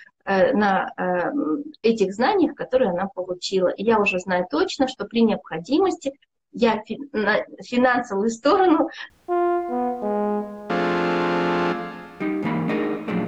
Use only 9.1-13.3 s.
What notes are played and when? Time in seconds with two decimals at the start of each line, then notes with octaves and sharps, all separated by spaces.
9.29 F4
9.71 B3
10.02 G#3
10.70 F3 A3 C4 D4 F4 G#4
12.20 G3 D#4
12.42 G#2 E3 A#3 B5
12.68 A3 D4 D#4 G#4 A#4
13.08 F#2 A#2 F3 G#3 A3 D4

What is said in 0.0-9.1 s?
Э, на э, этих знаниях, которые она получила. И я уже знаю точно, что при необходимости я на финансовую сторону